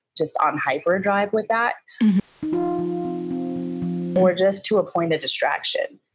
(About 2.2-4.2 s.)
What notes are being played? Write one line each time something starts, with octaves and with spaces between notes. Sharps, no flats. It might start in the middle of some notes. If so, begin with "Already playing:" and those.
D#4
F3 F4
F3
C4
C4
F3
F3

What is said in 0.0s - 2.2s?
just on hyperdrive with that mm-hmm.